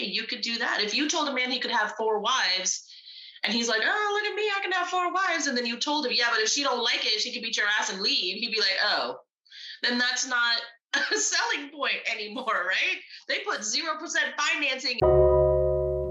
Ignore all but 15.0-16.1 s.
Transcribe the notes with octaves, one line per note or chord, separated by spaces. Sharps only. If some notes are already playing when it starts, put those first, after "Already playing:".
C#2 F#4 C5 D#5 B5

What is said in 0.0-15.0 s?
you could do that. If you told a man he could have four wives and he's like, oh, look at me, I can have four wives. And then you told him, yeah, but if she don't like it, she could beat your ass and leave. He'd be like, oh, then that's not a selling point anymore, right? They put 0% financing